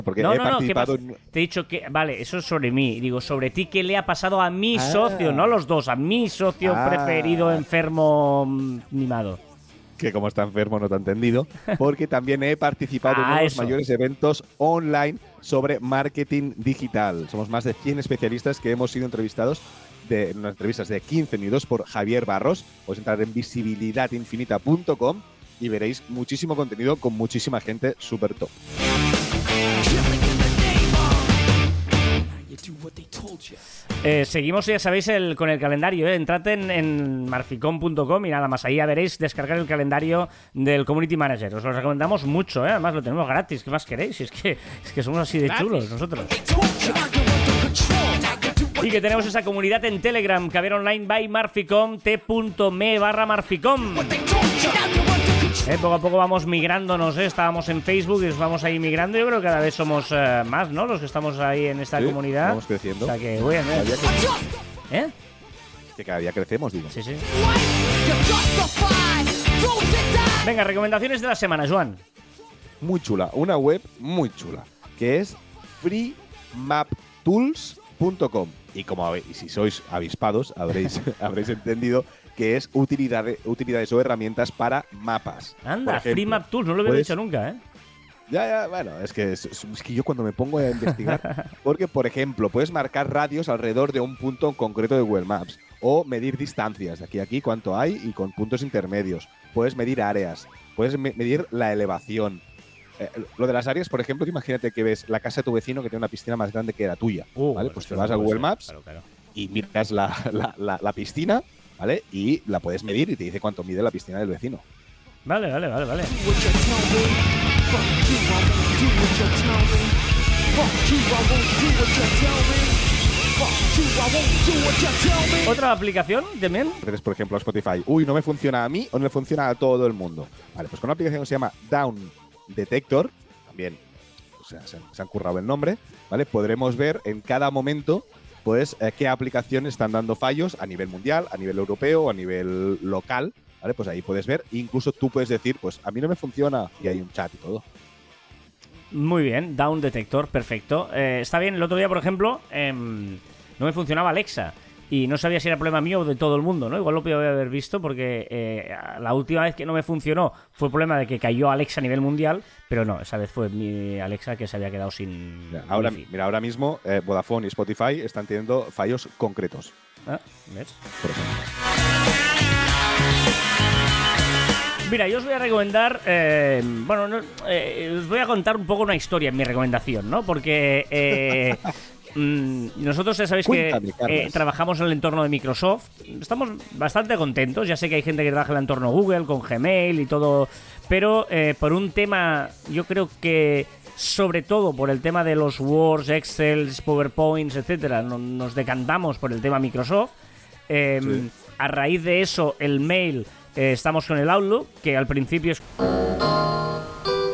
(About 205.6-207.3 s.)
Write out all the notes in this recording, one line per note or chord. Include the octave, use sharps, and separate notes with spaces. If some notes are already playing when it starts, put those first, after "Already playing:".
C2 F#2
A#2 D#3 F4 G#4
G4 B4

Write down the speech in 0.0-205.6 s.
Porque No, he no, no, ¿qué participado pasa? en. Te he dicho que. Vale, eso es sobre mí. Digo, sobre ti, ¿qué le ha pasado a mi Ah. socio? No a los dos, a mi socio Ah. preferido, enfermo, mm, mimado. que como está enfermo no te ha entendido, porque también he participado en Ah, uno de los eso. mayores eventos online sobre marketing digital. Somos más de 100 especialistas que hemos sido entrevistados de, en unas entrevistas de 15 minutos por Javier Barros. Podéis entrar en visibilidadinfinita.com y veréis muchísimo contenido con muchísima gente súper top. Eh, seguimos, ya sabéis, el, con el calendario. ¿eh? Entrad en, en marficom.com y nada más. Ahí ya veréis descargar el calendario del Community Manager. Os lo recomendamos mucho, ¿eh? además lo tenemos gratis. ¿Qué más queréis? Es que, es que somos así de chulos nosotros. Y que tenemos esa comunidad en Telegram, Caber Online by Marficom, t.me barra Marficom. Eh, poco a poco vamos migrándonos, ¿eh? estábamos en Facebook y nos vamos ahí migrando. Yo creo que cada vez somos eh, más, ¿no? Los que estamos ahí en esta Sí, comunidad. vamos creciendo. O sea que, bueno, Cada día, ¿eh? ¿Eh? que cada día crecemos, digo. Sí, sí. Venga, recomendaciones de la semana, Joan. Muy chula, una web muy chula, que es freemaptools.com. Y como y si sois avispados, habréis, habréis entendido que es utilidades, utilidades o herramientas para mapas. Anda, ejemplo, Free Map Tools, no lo había puedes- dicho nunca, ¿eh? Ya, ya, bueno, es que, es, es que yo cuando me pongo a investigar, porque por ejemplo, puedes marcar radios alrededor de un punto en concreto de Google Maps, o medir distancias, de aquí a aquí cuánto hay y con puntos intermedios. Puedes medir áreas, puedes me- medir la elevación. Eh, lo de las áreas, por ejemplo, imagínate que ves la casa de tu vecino que tiene una piscina más grande que la tuya, Uh, ¿vale? Pues te vas a Google ser. Maps Claro, claro. y miras la, la- la- la piscina, ¿vale? Y la puedes medir y te dice cuánto mide la piscina del vecino. Vale, vale, vale, vale. ¿Otra aplicación también? Entonces, por ejemplo, a Spotify, uy, no me funciona a mí o no le funciona a todo el mundo. Vale, pues con una aplicación que se llama Down Detector, también se, han currado el nombre, ¿vale? Podremos ver en cada momento, pues, eh, qué aplicaciones están dando fallos a nivel mundial, a nivel europeo, a nivel local, ¿vale? Pues ahí puedes ver, incluso tú puedes decir, pues, a mí no me funciona, y hay un chat y todo. Muy bien, Down Detector, perfecto. Eh, está bien, el otro día, por ejemplo, em, no me funcionaba Alexa. Y no sabía si era problema mío o de todo el mundo, ¿no? Igual lo podía haber visto porque eh, la última vez que no me funcionó fue el problema de que cayó Alexa a nivel mundial, pero no, esa vez fue mi Alexa que se había quedado sin ahora, wifi. mira, ahora mismo eh, Vodafone y Spotify están teniendo fallos concretos, Ah, ¿ves? por ejemplo. Mira, yo os voy a recomendar, eh, bueno, no, eh, os voy a contar un poco una historia en mi recomendación, ¿no? Porque eh, mm, nosotros ya sabéis Cuéntame, que eh, trabajamos en el entorno de Microsoft, estamos bastante contentos, ya sé que hay gente que trabaja en el entorno Google, con Gmail y todo, pero eh, por un tema, yo creo que sobre todo por el tema de los Words, Excel, PowerPoints, etcétera, no- nos decantamos por el tema Microsoft. Eh, Sí. A raíz de eso, el mail, eh, estamos con el Outlook, que al principio es